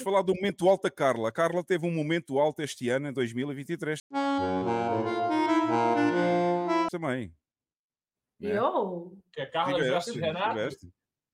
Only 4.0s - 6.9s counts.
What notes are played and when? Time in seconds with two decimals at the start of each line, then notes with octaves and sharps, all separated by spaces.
4.13 C#4
4.39 F#2
4.63 A#2
4.90 A2
5.04 F4
5.28 D#4
5.47 E4
5.64 A#2
5.95 D4
6.11 F3
6.64 E4